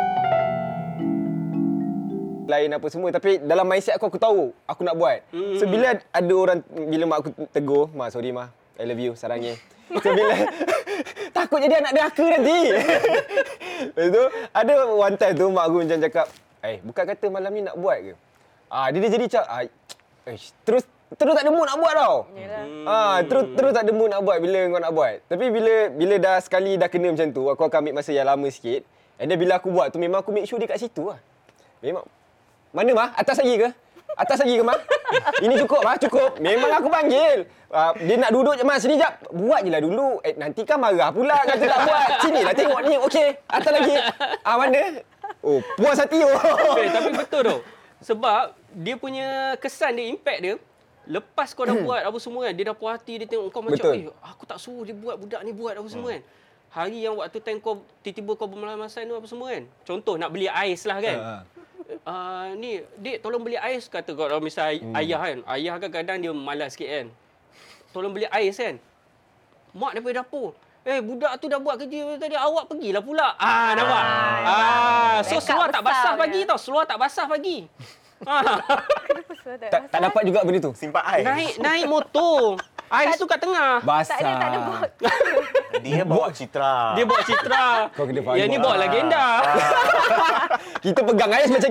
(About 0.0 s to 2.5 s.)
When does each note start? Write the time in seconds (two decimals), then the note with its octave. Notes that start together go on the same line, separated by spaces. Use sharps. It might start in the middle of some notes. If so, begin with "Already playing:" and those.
Already playing: F#5 G5
0.17 C3 F#5
0.24 F5
0.32 E5
0.39 F5
0.44 F3 A#3
0.71 E3
0.99 G#3 C#4 E4
1.26 E3
1.53 G#3 C#4 E4
1.81 G3
2.09 B3 E4 G4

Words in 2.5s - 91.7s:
lain apa semua tapi dalam mindset aku aku tahu aku nak buat. So bila ada orang bila mak aku tegur, "Ma, sorry ma. I love you sarangnya." So bila takut jadi anak derhaka nanti. Lepas tu ada one time tu mak aku macam cakap, "Eh, bukan kata malam ni nak buat ke?" Ah, dia, dia jadi cak, ah, eh, terus terus tak ada mood nak buat tau. Yelah. Ah, terus terus tak ada mood nak buat bila kau nak buat. Tapi bila bila dah sekali dah kena macam tu, aku akan ambil masa yang lama sikit. And then bila aku buat tu memang aku make sure dia kat situ lah. Memang mana mah? Atas lagi ke? Atas lagi ke mah? Ini cukup mah? Cukup. Memang aku panggil. Uh, dia nak duduk je mah sini jap. Buat je lah dulu. Eh nanti kan marah pula kata tak buat. Sini lah tengok ni. Okey. Atas lagi. Ah mana? Oh, puas hati oh. Okay, tapi betul tau. Sebab dia punya kesan dia, impact dia, lepas kau dah buat apa semua kan, dia dah puas hati, dia tengok kau macam, Betul. eh, aku tak suruh dia buat, budak ni buat apa semua kan. Hari yang waktu time kau, tiba-tiba kau bermalam-masan tu apa semua kan. Contoh, nak beli ais lah kan. Ha. Uh, ni, dik tolong beli ais kata kau kalau misal hmm. ayah kan. Ayah kadang-kadang dia malas sikit kan. Tolong beli ais kan. Mak daripada dapur. Eh budak tu dah buat kerja tadi awak pergilah pula. Ah nampak. Ah, so Backup seluar tak basah pagi tau. Seluar tak basah pagi. ah, Kenapa suara tak tak, tak dapat juga benda tu. Simpan air. naik naik motor. Ais tu kat tengah. Basah. Tak ada, tak ada bot. Dia bawa citra. Dia bawa citra. Kau kena faham. Yang ni bawa legenda. Kita pegang ais macam